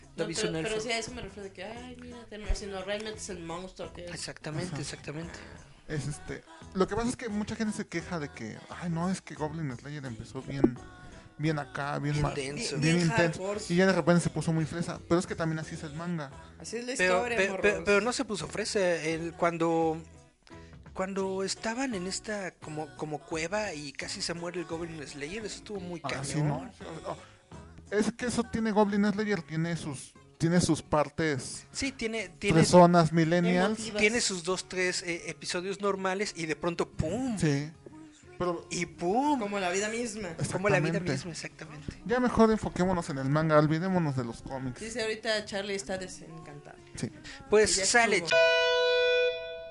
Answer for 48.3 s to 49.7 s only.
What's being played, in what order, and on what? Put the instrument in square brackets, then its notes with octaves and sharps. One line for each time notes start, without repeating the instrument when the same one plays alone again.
[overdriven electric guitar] B4 [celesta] E5